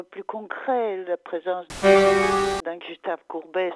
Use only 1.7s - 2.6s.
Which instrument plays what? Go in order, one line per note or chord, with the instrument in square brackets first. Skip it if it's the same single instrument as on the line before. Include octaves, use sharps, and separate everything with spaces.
[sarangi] G3 [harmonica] F#4
[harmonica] G4
F#4
G#4
G4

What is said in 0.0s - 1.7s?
plus concret la présence